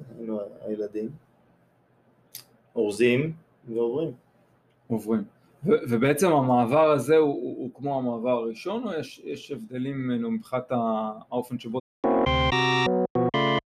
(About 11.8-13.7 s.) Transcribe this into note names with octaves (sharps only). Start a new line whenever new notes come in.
A#3 C4 C#4 E4 F#4
D2 C3 C5 G5 C6
C3 F#4 A#5 D6 E6 A#6
F#3 B3
B2 F3 B3 F#4
C#3 A3 F4 D5 B5 C6